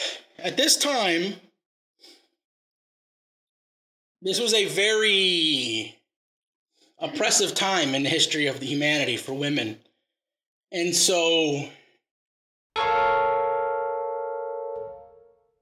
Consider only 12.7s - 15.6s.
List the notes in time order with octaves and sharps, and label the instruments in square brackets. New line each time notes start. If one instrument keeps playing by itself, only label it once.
[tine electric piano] A4 A#4 C#5 F5